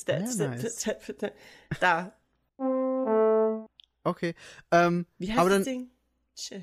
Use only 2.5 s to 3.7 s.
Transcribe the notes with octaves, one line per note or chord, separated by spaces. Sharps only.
C4
A3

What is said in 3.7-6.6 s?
Okay. Ähm, Wie heißt aber das dann Ding?